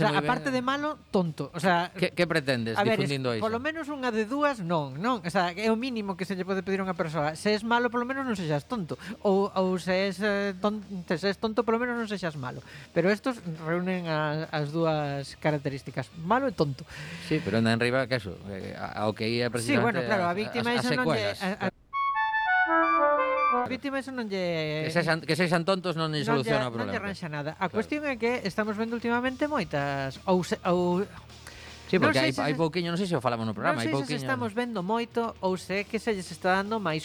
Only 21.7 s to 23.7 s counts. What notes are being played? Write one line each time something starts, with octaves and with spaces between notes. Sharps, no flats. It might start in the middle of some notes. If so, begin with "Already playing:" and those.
C#6
A5
A5
F#5
E4
D6
D4
C5
D6
B3